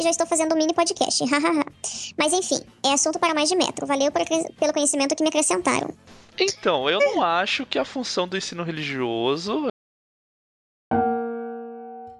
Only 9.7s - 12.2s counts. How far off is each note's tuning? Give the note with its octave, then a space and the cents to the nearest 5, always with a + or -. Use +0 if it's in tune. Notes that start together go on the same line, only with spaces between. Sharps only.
A#3 +0 F#5 +30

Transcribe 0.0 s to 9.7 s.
já estou fazendo um mini podcast. Mas enfim, é assunto para mais de metro. Valeu pelo conhecimento que me acrescentaram. Então, eu não acho que a função do ensino religioso,